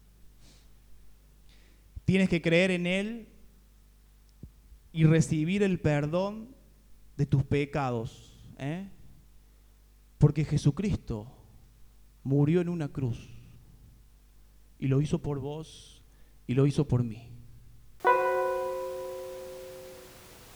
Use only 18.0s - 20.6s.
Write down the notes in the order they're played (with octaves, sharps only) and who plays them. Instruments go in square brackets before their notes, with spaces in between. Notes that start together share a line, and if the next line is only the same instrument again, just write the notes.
[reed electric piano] F#4 B4 C5